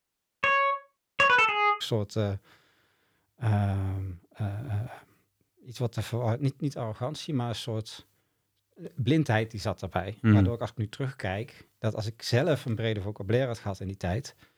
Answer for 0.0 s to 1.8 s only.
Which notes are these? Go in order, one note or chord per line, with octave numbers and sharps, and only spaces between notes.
C#5
C#5
B4
A4
G#4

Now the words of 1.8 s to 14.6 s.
soort uh, iets wat te niet, niet arrogantie, maar een soort blindheid die zat erbij. Mm. Waardoor ik als ik nu terugkijk, dat als ik zelf een brede vocabulaire had gehad in die tijd,